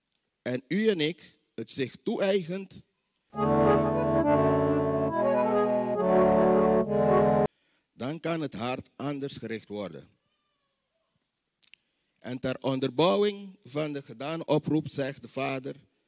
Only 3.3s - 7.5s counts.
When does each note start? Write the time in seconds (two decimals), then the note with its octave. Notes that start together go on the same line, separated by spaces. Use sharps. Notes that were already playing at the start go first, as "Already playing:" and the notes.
3.35 E2 D3 A3 G#4
3.64 G#4
3.73 A4
3.83 G#4
3.94 B4
4.15 E4
4.21 F#2 D3 A3 D4
4.65 D4
5.08 B2 G#3 E4
5.23 C#5
5.32 B4
5.42 A4
5.51 G#4
5.94 D2 D3 F#3 A3 G#4
6.15 F#4
6.37 E4
6.55 G#4
6.59 F#4
6.80 E2 D3 G#3
7.09 F#4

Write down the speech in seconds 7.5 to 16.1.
dan kan het hart anders gericht worden. En ter onderbouwing van de gedane oproep zegt de Vader